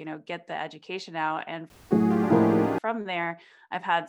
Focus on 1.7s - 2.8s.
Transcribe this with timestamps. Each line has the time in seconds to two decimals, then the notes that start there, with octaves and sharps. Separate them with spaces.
1.91 A2 F#3 A3 F#4 G#4
2.10 F4 G4
2.23 D4
2.29 A2 F3 A#3 C#4 D#4